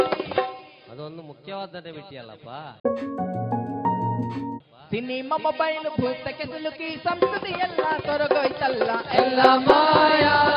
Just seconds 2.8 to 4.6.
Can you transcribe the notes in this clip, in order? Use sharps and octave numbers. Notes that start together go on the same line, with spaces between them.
A#3 C#5
C#4
F#3 F#5
A#2
A#3 G#5
C#4
F#3 A#5
A#2
A#3
C#4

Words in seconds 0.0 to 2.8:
ಅದೊಂದು ಮುಖ್ಯವಾದ ಬಿಟ್ಟಿಯಲ್ಲಪ್ಪ